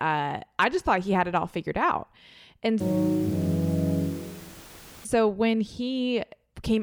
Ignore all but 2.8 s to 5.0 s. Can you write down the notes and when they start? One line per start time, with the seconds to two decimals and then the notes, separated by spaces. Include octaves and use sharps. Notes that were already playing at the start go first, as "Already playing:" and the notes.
Already playing: G#2 D#3 F#3
3.25 F#2 E3 G#3